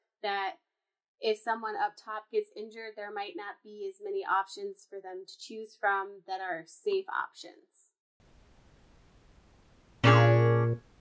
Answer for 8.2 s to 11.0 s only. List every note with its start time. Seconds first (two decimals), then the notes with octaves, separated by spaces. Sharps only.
10.04 A#2 C#4 D4 G#4